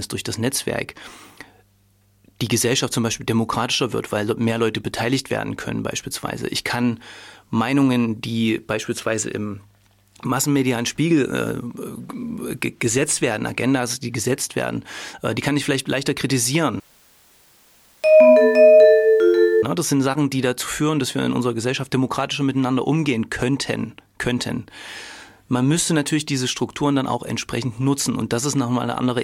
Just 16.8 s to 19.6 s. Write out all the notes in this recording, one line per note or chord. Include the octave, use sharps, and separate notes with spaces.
D#5
B3
A4
D#5
A4
F4
A4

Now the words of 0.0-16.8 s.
ist, durch das Netzwerk, die Gesellschaft zum Beispiel demokratischer wird, weil mehr Leute beteiligt werden können beispielsweise. Ich kann Meinungen, die beispielsweise im massenmedialen Spiegel äh, gesetzt werden, Agendas, die gesetzt werden, äh, die kann ich vielleicht leichter kritisieren.